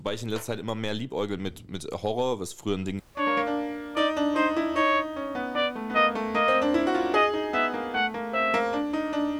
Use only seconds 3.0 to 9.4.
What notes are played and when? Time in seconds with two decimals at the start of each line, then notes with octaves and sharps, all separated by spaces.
3.17 D4 C#5
3.27 A#3
3.37 A#3
3.47 D4
3.96 D#4 D5
4.17 D4
4.36 D#4 C5
4.56 E4
4.76 D#4 C#5
5.16 C#4
5.35 B3
5.55 B3 D5
5.75 A3
5.90 B3
5.95 A#3 D#5
6.15 A3
6.34 A#3 D#5
6.48 C4
6.62 D4
6.74 E4
6.87 F#4
6.95 F4
7.14 G#4 D#5
7.34 D#4
7.53 B3 E5
7.73 A#3
7.94 A3 F#5
8.14 A#3
8.33 C4 E5
8.54 A#3
8.73 D4
8.93 D#4
9.13 D4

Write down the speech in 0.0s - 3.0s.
Wobei ich in letzter Zeit immer mehr liebäugel mit, mit Horror, was früher ein Ding